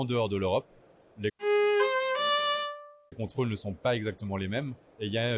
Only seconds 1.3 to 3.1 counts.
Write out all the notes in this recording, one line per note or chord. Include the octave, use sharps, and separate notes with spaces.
G#4
C5
D5